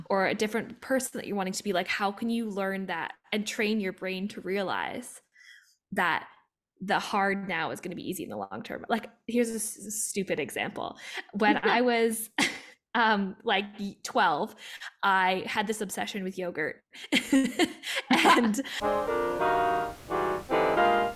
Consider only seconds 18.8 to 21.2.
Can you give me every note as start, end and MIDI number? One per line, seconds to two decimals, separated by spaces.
18.82 19.03 56
18.82 19.03 60
18.82 19.03 62
19.07 19.35 41
19.07 19.35 62
19.07 19.35 70
19.39 19.87 43
19.39 19.87 51
19.39 19.87 63
19.39 19.87 66
19.39 19.87 77
20.10 20.35 44
20.10 20.35 52
20.10 20.35 55
20.10 20.35 62
20.10 20.35 66
20.50 20.72 50
20.50 20.72 52
20.50 20.72 53
20.50 20.72 55
20.50 20.72 60
20.50 20.72 63
20.76 21.05 43
20.76 21.05 56
20.76 21.05 58
20.76 21.05 63
20.76 21.05 65
20.76 21.05 77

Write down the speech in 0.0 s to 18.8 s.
or a different person that you're wanting to be like how can you learn that and train your brain to realize that the hard now is going to be easy in the long term like here's a stupid example when i was um like 12 i had this obsession with yogurt. And